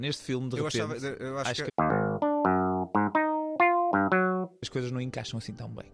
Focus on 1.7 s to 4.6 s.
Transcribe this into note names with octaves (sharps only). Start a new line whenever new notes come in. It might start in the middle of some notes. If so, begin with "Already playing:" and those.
D#2
G#1
D4
F#2
G#2
D#4
F4
G2
F#3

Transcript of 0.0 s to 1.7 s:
Neste filme, de Eu repente, achava- eu acho acho, que- que...